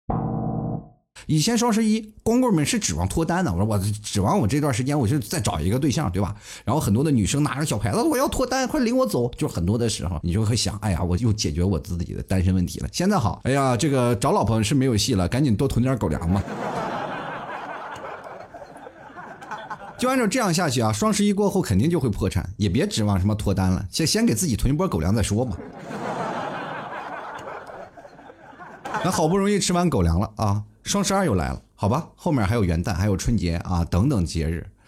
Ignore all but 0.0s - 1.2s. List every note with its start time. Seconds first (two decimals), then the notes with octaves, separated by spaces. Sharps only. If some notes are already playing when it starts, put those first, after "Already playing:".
0.09 D1 A1 B2 D#3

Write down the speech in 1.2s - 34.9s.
以前双十一光棍们是指望脱单的，我说我指望我这段时间我就再找一个对象，对吧？然后很多的女生拿着小牌子，我要脱单，快领我走。就很多的时候，你就会想，哎呀，我又解决我自己的单身问题了。现在好，哎呀，这个找老婆是没有戏了，赶紧多囤点狗粮吧。就按照这样下去啊，双十一过后肯定就会破产，也别指望什么脱单了，先先给自己囤一波狗粮再说嘛。那好不容易吃完狗粮了啊，双十二又来了，好吧，后面还有元旦，还有春节啊等等节日，